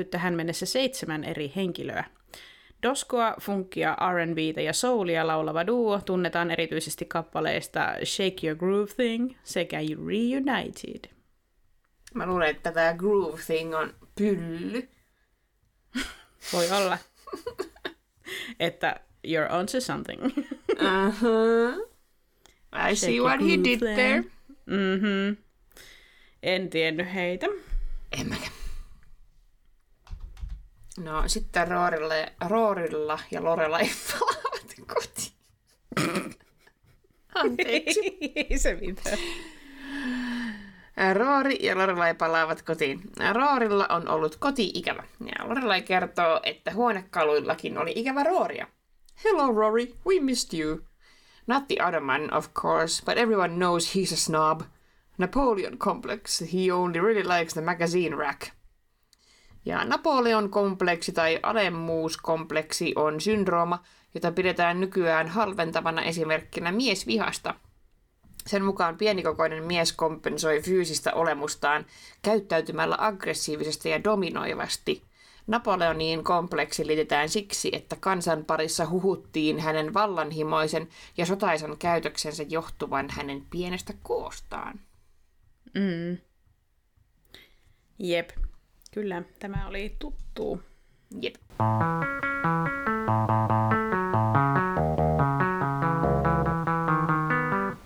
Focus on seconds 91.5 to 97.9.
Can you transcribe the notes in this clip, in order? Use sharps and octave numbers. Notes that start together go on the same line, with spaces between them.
A2
E3
C#4
C#4
E3
C#4
A3
A2
A2
A2
A3
F#3
A2
C#3
F#3
D#2
D#2
C#3
F#3
C#3
E3
C#2
E3
E3
E3
D#3
D#3
B3
G3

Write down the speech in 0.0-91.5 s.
tähän mennessä seitsemän eri henkilöä. Doskoa, funkia, R&Btä ja soulia laulava duo tunnetaan erityisesti kappaleista Shake Your Groove Thing sekä Reunited. Mä luulen, että tämä Groove Thing on pylly. Voi olla. että you're onto something. Uh-huh. I see what he did there. Mhm. En tiennyt heitä. En mäkään. No sitten Roorilla, Roorilla ja Lorelai palaavat kotiin. Anteeksi. Ei se mitään. Roori ja Lorelai palaavat kotiin. Roorilla on ollut koti-ikävä. Ja Lorelai kertoo, että huonekaluillakin oli ikävä Rooria. Hello Rory, we missed you. Not the other man, of course, but everyone knows he's a snob. Napoleon complex, he only really likes the magazine rack. Ja Napoleon-kompleksi tai alemmuuskompleksi on syndrooma, jota pidetään nykyään halventavana esimerkkinä miesvihasta. Sen mukaan pienikokoinen mies kompensoi fyysistä olemustaan käyttäytymällä aggressiivisesti ja dominoivasti. Napoleoniin kompleksi liitetään siksi, että kansan parissa huhuttiin hänen vallanhimoisen ja sotaisan käytöksensä johtuvan hänen pienestä koostaan. Mm. Jep, kyllä tämä oli tuttu. Jep.